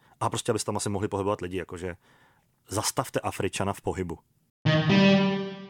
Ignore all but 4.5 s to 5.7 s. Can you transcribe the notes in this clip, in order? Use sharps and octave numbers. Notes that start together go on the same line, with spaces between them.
D#3
G3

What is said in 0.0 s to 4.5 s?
A prostě, abyste tam asi mohli pohybovat lidi, jakože zastavte Afričana v pohybu.